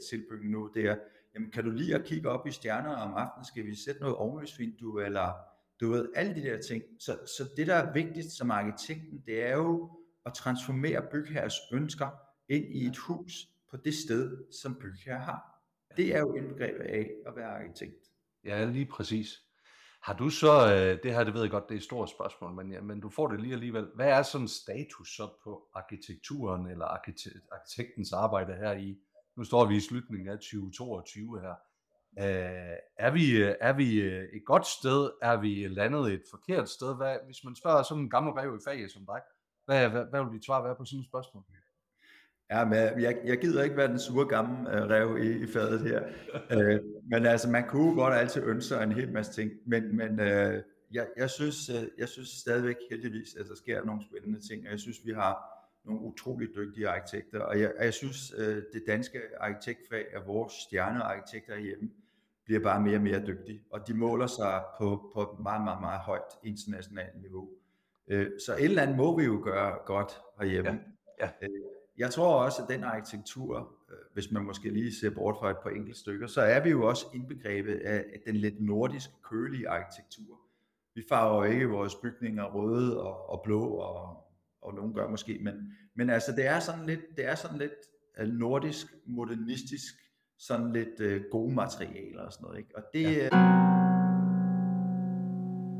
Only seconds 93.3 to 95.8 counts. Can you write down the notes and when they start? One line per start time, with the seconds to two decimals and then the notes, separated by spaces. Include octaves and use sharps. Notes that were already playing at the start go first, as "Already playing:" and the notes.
93.31 C3 F#3 B3 C4 F#4 A#4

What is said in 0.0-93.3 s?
tilbygning nu, det er, jamen, kan du lige at kigge op i stjerner om aftenen, skal vi sætte noget ovenlysvindue, eller du ved, alle de der ting. Så, så det, der er vigtigt som arkitekten, det er jo at transformere bygherres ønsker ind i et hus på det sted, som bygherre har. Det er jo indbegrebet af at være arkitekt. Ja, lige præcis. Har du så, øh, det her det ved jeg godt, det er et stort spørgsmål, men, ja, men du får det lige alligevel. Hvad er sådan status så på arkitekturen eller arkitektens arbejde her i, nu står vi i slutningen af 2022 her. Øh, er, vi, øh, er vi øh, et godt sted? Er vi landet et forkert sted? Hvad, hvis man spørger sådan en gammel rev i faget som dig, hvad, hvad, hvad vil dit svar være på sådan et spørgsmål? Ja, men jeg, jeg gider ikke være den sure gamle uh, rev i, i fadet her. uh, men altså, man kunne godt altid ønske sig en hel masse ting. Men, men uh, jeg, jeg, synes, uh, jeg synes stadigvæk heldigvis, at der sker nogle spændende ting. Og jeg synes, vi har nogle utrolig dygtige arkitekter. Og jeg, jeg synes, uh, det danske arkitektfag af vores stjernearkitekter hjemme bliver bare mere og mere dygtige. Og de måler sig på, på et meget, meget, meget højt internationalt niveau. Uh, så et eller andet må vi jo gøre godt herhjemme. Ja. Ja. Uh, jeg tror også, at den arkitektur, øh, hvis man måske lige ser bort fra et par enkelte stykker, så er vi jo også indbegrebet af den lidt nordiske, kølige arkitektur. Vi farver ikke vores bygninger røde og, og blå, og, og nogen gør måske, men, men altså det er sådan lidt, det er sådan lidt øh, nordisk, modernistisk, sådan lidt uh, gode materialer og sådan noget. Ikke? Og, det, ja.